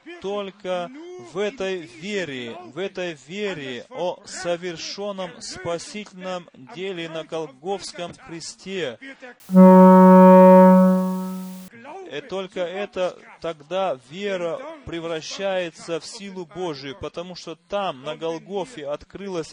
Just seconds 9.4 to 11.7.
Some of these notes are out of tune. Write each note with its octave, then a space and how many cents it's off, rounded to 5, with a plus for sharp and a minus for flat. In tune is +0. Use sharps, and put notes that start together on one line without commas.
F#3 +5